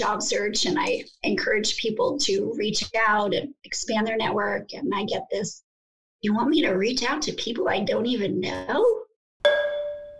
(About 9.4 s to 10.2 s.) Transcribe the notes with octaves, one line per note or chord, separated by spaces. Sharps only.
D5